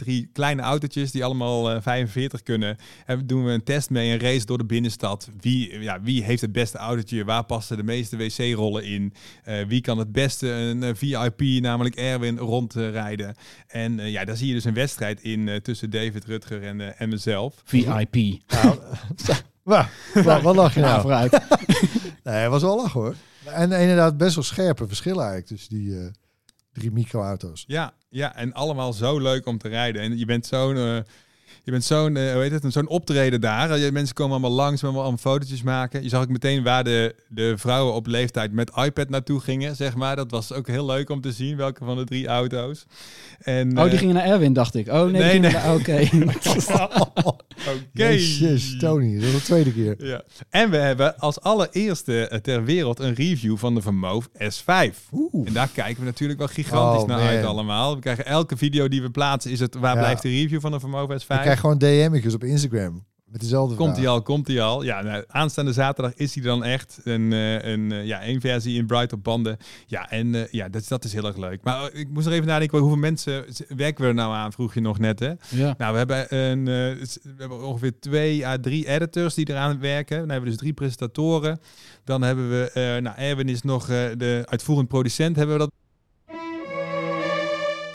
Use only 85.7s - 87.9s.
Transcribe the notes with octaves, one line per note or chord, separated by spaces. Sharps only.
E4
E3 C#5
D5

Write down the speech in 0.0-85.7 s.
Drie kleine autootjes die allemaal eh, 45 kunnen. En doen we een test mee, een race door de binnenstad. Wie, ja, wie heeft het beste autootje? Waar passen de meeste wc-rollen in? Eh, wie kan het beste een VIP, namelijk Erwin, rondrijden? en eh, ja, daar zie je dus een wedstrijd in eh, tussen David Rutger en, eh, en mezelf. VIP. Nou, wat, wat lach je nou? vooruit. Nee, het was wel lachen hoor. En inderdaad best wel scherpe verschillen eigenlijk tussen die eh, drie microauto's. Ja, ja, en allemaal zo leuk om te rijden. En je bent zo'n... eh, je bent zo'n, eh, hoe heet het, zo'n optreden daar. Je- Mensen komen allemaal langs, allemaal, allemaal fotootjes maken. Je zag ook meteen waar de, de vrouwen op leeftijd met iPad naartoe gingen, zeg maar. Dat was ook heel leuk om te zien, welke van de drie auto's. En, Oh, die gingen naar Erwin, dacht ik. Oh, nee, Nee, naar- Oké. Jezus, Tony, dat is de tweede keer. Ja. En we hebben als allereerste eh, ter wereld een review van de Vermoof S5. Oeh. En daar kijken we natuurlijk wel gigantisch Oh, naar uit allemaal. We krijgen elke video die we plaatsen, is het waar Ja. blijft de review van de Vermoof S5? Ik krijg gewoon DM'tjes op Instagram met dezelfde Komt hij al, komt hij al. Ja, nou, aanstaande zaterdag is hij dan echt. Een, eh, een, eh, ja, één versie in Bright op banden. Ja, en eh, ja, dat, dat is heel erg leuk. Maar ik moest er even nadenken, hoeveel mensen werken we er nou aan, vroeg je nog net, hè? Ja. Nou, we hebben, een, we hebben ongeveer twee à drie editors die eraan werken. Dan hebben we dus drie presentatoren. Dan hebben we, eh, nou, Erwin is nog eh, de uitvoerend producent, hebben we dat